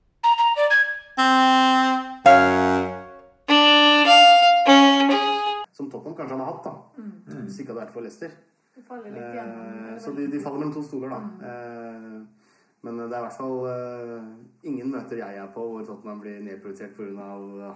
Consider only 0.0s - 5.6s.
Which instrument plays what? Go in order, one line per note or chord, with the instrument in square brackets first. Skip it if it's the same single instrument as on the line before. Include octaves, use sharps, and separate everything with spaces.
[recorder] A#5
A#5
D5
G#6
[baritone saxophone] C4
[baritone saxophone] F#2 [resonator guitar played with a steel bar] C#5 F5
[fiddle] D4
F5
C#4
G#4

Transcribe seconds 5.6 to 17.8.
Som Tottenham kanskje hadde hatt, da. Hvis ikke hadde vært for Leicester. Det faller litt gjennom. Eh, så de, de faller mellom to stoler, da. Eh, men det er i hvert fall eh, ingen møter jeg er på hvor Tottenham blir nedprioritert pga.